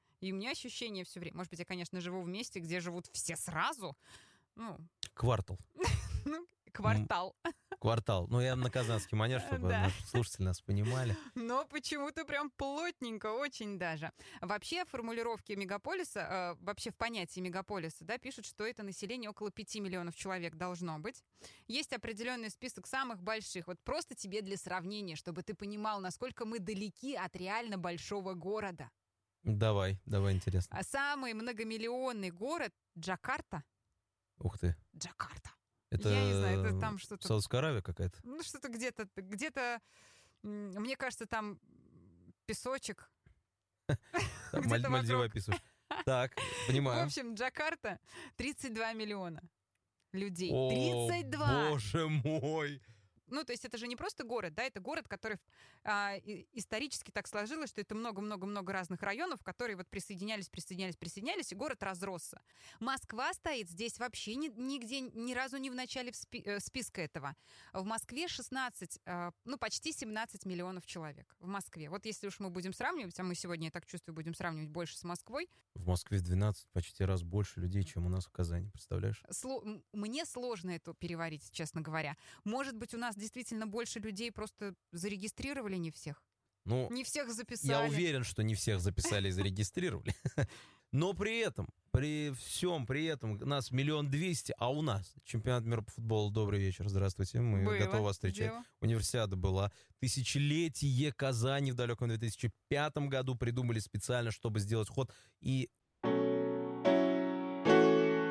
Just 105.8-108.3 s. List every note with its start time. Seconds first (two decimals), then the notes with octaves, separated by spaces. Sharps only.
106.03 B2 F#3 A3 C#4
106.85 F#3 C#4 E4
107.65 E3 A3 C#4 F#4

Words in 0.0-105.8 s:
И у меня ощущение все время. Может быть, я, конечно, живу в месте, где живут все сразу. Ну, квартал. ну, квартал. Квартал. Ну, я на казанский манер, чтобы Да. наши слушатели нас понимали. Но почему-то прям плотненько, очень даже. Вообще в формулировке мегаполиса, э, вообще в понятии мегаполиса, да, пишут, что это население около 5 миллионов человек должно быть. Есть определенный список самых больших. Вот просто тебе для сравнения, чтобы ты понимал, насколько мы далеки от реально большого города. Давай, давай, интересно. А самый многомиллионный город Джакарта. Ух ты. Джакарта. Это Я не знаю, это там что-то Саудовская Аравия какая-то? Ну, что-то где-то, где-то, мне кажется, там песочек. Мальдивы описываешь. Так, В понимаю. общем, Джакарта 32 миллиона людей. О, 32! боже мой! Ну, то есть это же не просто город, да, это город, который а, исторически так сложилось, что это много-много-много разных районов, которые вот присоединялись, присоединялись, присоединялись, и город разросся. Москва стоит здесь вообще ни- нигде, ни разу не в начале в спи- э, списка этого. В Москве 16, а, ну, почти 17 миллионов человек. В Москве. Вот если уж мы будем сравнивать, а мы сегодня, я так чувствую, будем сравнивать больше с Москвой, В Москве в 12 почти раз больше людей, чем у нас в Казани, представляешь? Сло- Мне сложно это переварить, честно говоря. Может быть, у нас действительно больше людей просто зарегистрировали не всех. Ну, Не всех записали. я уверен, что не всех записали и зарегистрировали. Но при этом, при всем при этом, нас миллион двести, а у нас чемпионат мира по футболу. Добрый вечер, здравствуйте. Мы Было готовы вас встречать. дело. Универсиада была. Тысячелетие Казани в далеком 2005 году придумали специально, чтобы сделать ход. И